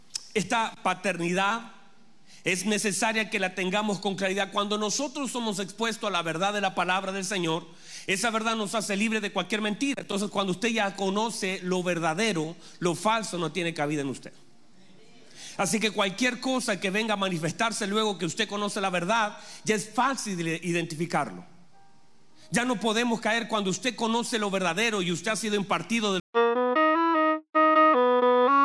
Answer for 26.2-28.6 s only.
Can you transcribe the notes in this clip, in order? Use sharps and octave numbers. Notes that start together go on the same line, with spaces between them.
A#3
B3
D#4
E4
D#4
D#4
D#4
B3
B3
C#4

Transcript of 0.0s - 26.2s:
esta paternidad es necesaria que la tengamos con claridad. Cuando nosotros somos expuestos a la verdad de la palabra del Señor, esa verdad nos hace libre de cualquier mentira. Entonces, cuando usted ya conoce lo verdadero, lo falso no tiene cabida en usted. Así que cualquier cosa que venga a manifestarse luego que usted conoce la verdad, ya es fácil identificarlo. Ya no podemos caer cuando usted conoce lo verdadero y usted ha sido impartido de